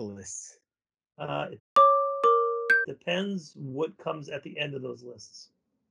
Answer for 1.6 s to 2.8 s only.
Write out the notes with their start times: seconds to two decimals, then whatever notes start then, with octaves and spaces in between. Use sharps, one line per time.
1.76 C#5 D6
2.24 A#4 D6
2.70 G6